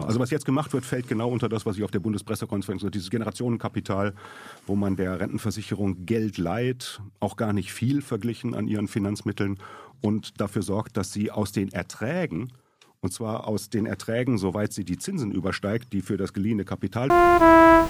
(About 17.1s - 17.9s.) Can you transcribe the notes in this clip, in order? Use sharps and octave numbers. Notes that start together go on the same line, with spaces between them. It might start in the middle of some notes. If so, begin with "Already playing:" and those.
Already playing: F4
E4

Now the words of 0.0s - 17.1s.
Also was jetzt gemacht wird, fällt genau unter das, was ich auf der Bundespressekonferenz, dieses Generationenkapital, wo man der Rentenversicherung Geld leiht, auch gar nicht viel verglichen an ihren Finanzmitteln und dafür sorgt, dass sie aus den Erträgen und zwar aus den Erträgen, soweit sie die Zinsen übersteigt, die für das geliehene Kapital